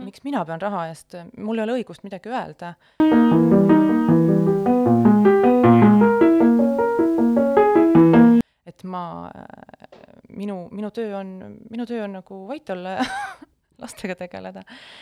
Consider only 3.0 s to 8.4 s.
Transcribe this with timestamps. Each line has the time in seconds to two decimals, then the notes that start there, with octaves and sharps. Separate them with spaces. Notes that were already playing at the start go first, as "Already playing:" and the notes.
Already playing: D#4
3.12 A#3
3.31 E3
3.51 G3
3.69 D#4
3.89 A#3
4.08 E3
4.28 G3
4.47 G4
4.66 B3
4.86 A#2
5.05 G#3
5.25 G4
5.43 B3
5.64 A#2
5.82 G#3
6.01 A#4
6.21 E4
6.40 A#3
6.59 C#4
6.78 A#4
6.99 E4
7.18 A#3
7.36 C#4
7.57 G#4
7.75 E4
7.95 E3
8.13 A#3